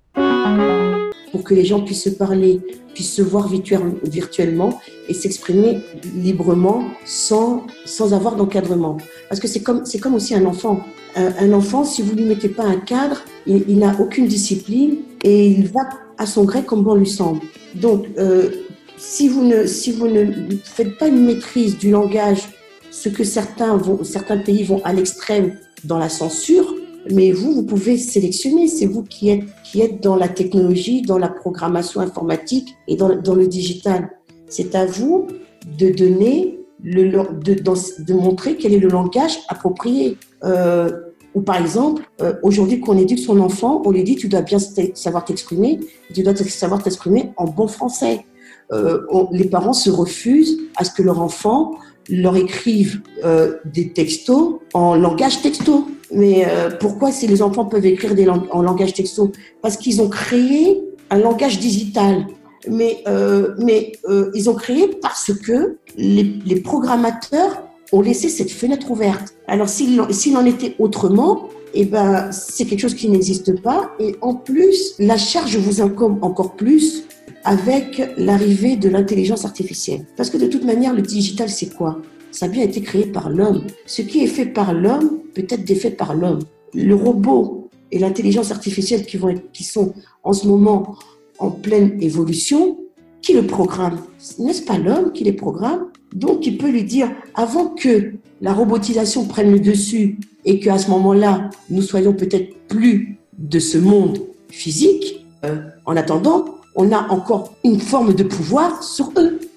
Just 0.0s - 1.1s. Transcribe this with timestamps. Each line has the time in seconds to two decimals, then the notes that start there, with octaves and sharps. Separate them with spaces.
0.17 C#4 F#4
0.30 B3
0.45 G#3
0.58 C#4 G#4
0.69 F#3
0.79 F#3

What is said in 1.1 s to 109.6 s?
pour que les gens puissent se parler, puissent se voir virtuellement et s'exprimer librement sans, sans avoir d'encadrement. Parce que c'est comme, c'est comme aussi un enfant. Un, un, enfant, si vous lui mettez pas un cadre, il n'a aucune discipline et il va à son gré comme bon lui semble. Donc, euh, si vous ne, faites pas une maîtrise du langage, ce que certains vont, certains pays vont à l'extrême dans la censure, mais vous, vous pouvez sélectionner. C'est vous qui êtes, dans la technologie, dans la programmation informatique et dans, le digital. C'est à vous de donner de, montrer quel est le langage approprié. Euh, ou par exemple, euh, aujourd'hui qu'on éduque son enfant, on lui dit tu dois bien savoir t'exprimer, tu dois savoir t'exprimer en bon français. Euh, les parents se refusent à ce que leur enfant leur écrive euh, des textos en langage texto. Mais pourquoi si les enfants peuvent écrire en langage texto? Parce qu'ils ont créé un langage digital. Mais, mais ils ont créé parce que les, les, programmateurs ont laissé cette fenêtre ouverte. Alors s'il en était autrement, eh ben, c'est quelque chose qui n'existe pas. Et en plus, la charge vous incombe encore plus avec l'arrivée de l'intelligence artificielle. Parce que de toute manière, le digital, c'est quoi? Ça a bien été créé par l'homme. Ce qui est fait par l'homme peut être défait par l'homme. Le robot et l'intelligence artificielle qui, vont être, qui sont en ce moment en pleine évolution, qui le programme? N'est-ce pas l'homme qui les programme? Donc, il peut lui dire, avant que la robotisation prenne le dessus et qu'à ce moment-là, nous soyons peut-être plus de ce monde physique, euh, en attendant, on a encore une forme de pouvoir sur eux.